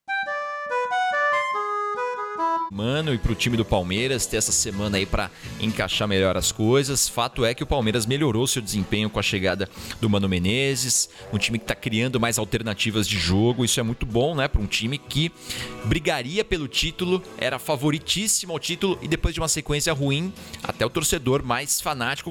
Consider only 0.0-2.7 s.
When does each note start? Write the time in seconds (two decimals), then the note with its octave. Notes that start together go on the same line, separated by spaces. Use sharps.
0.08 G5
0.27 D5
0.70 B4
0.91 F#5
1.13 D5
1.33 C6
1.54 G#4
1.97 B4
2.17 G#4
2.38 E4